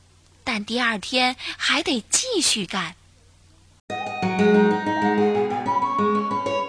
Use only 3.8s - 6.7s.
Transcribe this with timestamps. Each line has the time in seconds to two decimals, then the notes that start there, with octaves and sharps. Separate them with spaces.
3.90 D#5 F#5
4.01 G#5
4.06 D#5 F#5
4.22 F#3
4.39 G#3
4.54 D#4
4.71 D#4
4.86 D#4 D#5
4.97 G#5
5.02 G#3 F#5
5.18 G#4 F#5
5.34 B2 G#5
5.50 B2 G#5
5.66 C#4 B5
5.82 C#4 C#6
5.98 G#3
6.15 C#4
6.30 C#4 B5
6.46 C#5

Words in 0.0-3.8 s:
但第二天还得继续干。